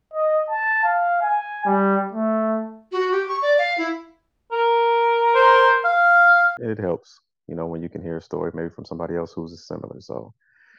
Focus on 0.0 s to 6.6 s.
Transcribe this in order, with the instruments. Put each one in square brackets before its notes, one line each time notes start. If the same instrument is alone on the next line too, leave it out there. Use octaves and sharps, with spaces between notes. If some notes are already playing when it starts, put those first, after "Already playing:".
[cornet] D#5
A5
F5
G#5
G3
A3
[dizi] F#4
G4
C#6
D5
F5
E4
[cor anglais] A#4
[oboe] C5
F5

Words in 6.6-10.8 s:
it helps, you know, when you can hear a story maybe from somebody else who's similar. So